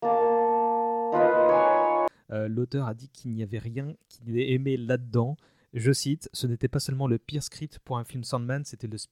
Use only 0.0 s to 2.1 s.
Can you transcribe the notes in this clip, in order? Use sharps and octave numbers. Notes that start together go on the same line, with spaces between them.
A#3 A5
D#4 F4 B4 D#5
C#5 G#5